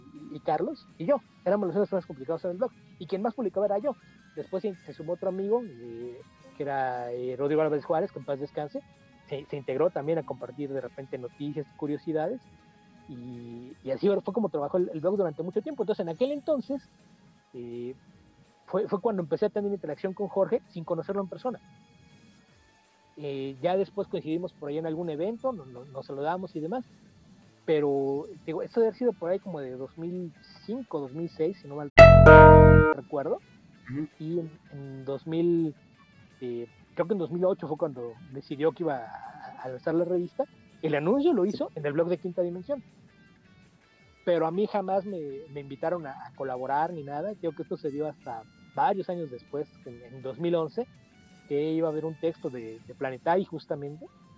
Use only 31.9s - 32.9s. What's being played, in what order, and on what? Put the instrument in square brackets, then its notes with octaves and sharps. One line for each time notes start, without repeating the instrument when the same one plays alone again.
[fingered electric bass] F1 [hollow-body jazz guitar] E5
[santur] D#4 A#4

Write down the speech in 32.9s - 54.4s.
recuerdo. Uh -huh. Y en, en 2000, eh, creo que en 2008 fue cuando decidió que iba a, lanzar la revista. El anuncio lo hizo en el blog de Quinta Dimensión. Pero a mí jamás me, invitaron a, colaborar ni nada. Creo que esto se dio hasta varios años después, en, 2011, que iba a haber un texto de, de Planetary justamente.